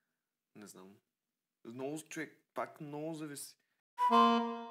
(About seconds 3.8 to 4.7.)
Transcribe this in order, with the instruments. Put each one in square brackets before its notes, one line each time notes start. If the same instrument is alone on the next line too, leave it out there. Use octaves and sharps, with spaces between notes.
[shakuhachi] B5
[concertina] A#3 [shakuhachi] C6